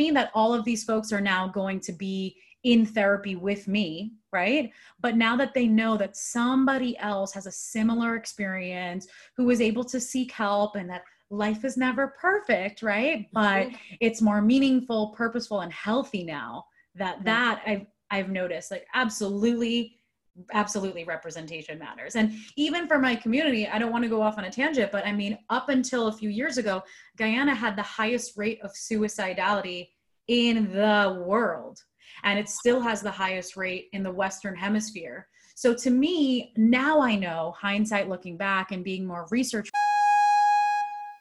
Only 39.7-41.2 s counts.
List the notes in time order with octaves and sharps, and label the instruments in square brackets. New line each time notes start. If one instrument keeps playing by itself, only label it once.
[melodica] G#5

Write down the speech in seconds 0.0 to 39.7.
mean that all of these folks are now going to be in therapy with me, right? But now that they know that somebody else has a similar experience who was able to seek help and that life is never perfect, right? But mm-hmm. it's more meaningful, purposeful, and healthy now. That mm-hmm. that I've I've noticed like absolutely absolutely representation matters. And even for my community, I don't want to go off on a tangent, but I mean, up until a few years ago, Guyana had the highest rate of suicidality in the world and it still has the highest rate in the Western Hemisphere. So to me, now I know, hindsight looking back and being more research